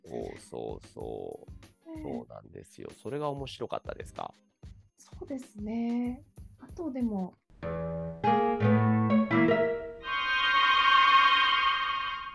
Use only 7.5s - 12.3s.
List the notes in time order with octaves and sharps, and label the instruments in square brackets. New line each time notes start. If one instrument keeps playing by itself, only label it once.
[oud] E2
A#3 G#4
A2 A3 B3
C#5
E3 A#3 E4
A#4 E5
[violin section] C6 C#6 D#6 F6 G6 A#6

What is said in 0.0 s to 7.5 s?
そうそうそう。ねそうなんですよ。それが面白かったですか？そうですね。あとでも